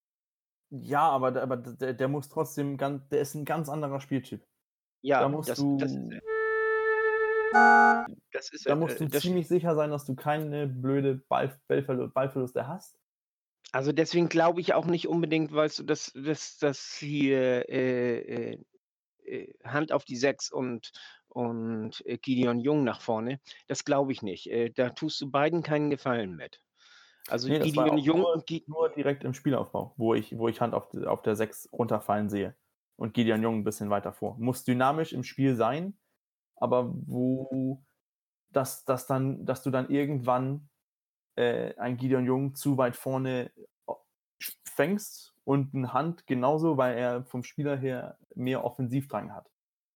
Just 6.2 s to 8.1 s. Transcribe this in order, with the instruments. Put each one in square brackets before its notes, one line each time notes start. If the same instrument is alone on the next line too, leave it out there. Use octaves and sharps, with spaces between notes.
[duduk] A4
[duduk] A#3 [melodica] G#4 F#5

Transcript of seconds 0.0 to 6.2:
Ja, aber, aber der, der muss trotzdem ganz, der ist ein ganz anderer Spieltyp. Ja, da musst das, du, das,